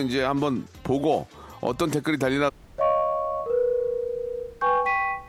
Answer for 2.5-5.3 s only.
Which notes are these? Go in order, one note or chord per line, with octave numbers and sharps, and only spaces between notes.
C#5 D#5 F5 C#6
A#4 B4
B4 G5 G#5 C#6 G6
G5 C#6 B6 D#7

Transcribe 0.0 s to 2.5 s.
이제 한번 보고 어떤 댓글이 달리나